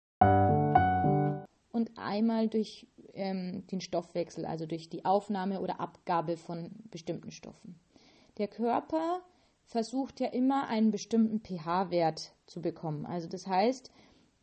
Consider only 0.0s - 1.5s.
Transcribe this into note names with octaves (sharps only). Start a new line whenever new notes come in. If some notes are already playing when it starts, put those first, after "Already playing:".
G2 F#5
D3 A3
F#2 F#5
D3 G3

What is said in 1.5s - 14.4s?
und einmal durch ähm, den Stoffwechsel, also durch die Aufnahme oder Abgabe von bestimmten Stoffen. Der Körper versucht ja immer einen bestimmten pH-Wert zu bekommen. Also das heißt,